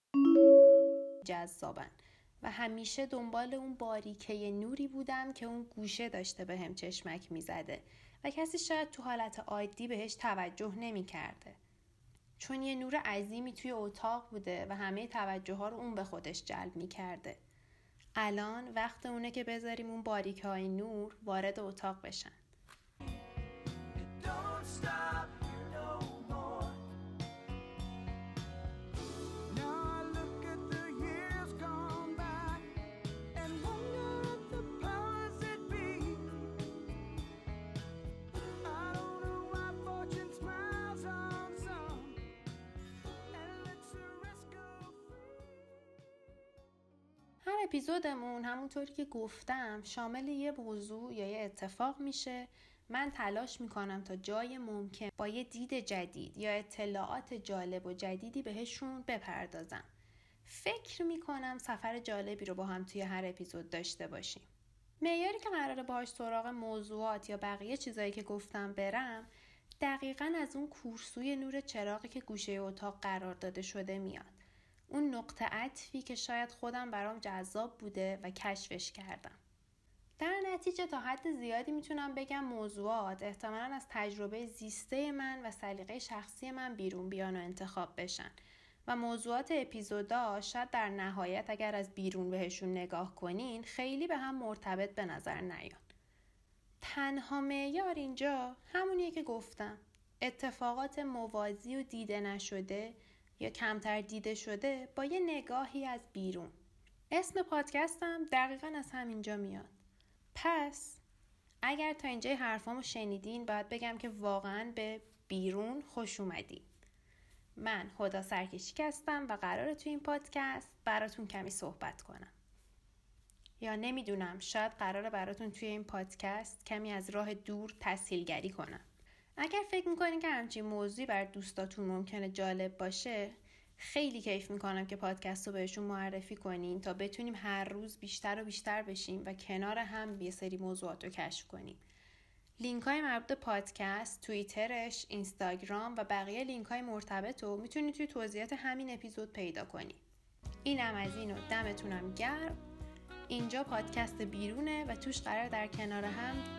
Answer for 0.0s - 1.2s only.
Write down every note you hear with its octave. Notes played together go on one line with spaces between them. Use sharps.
C#4
E4
C#5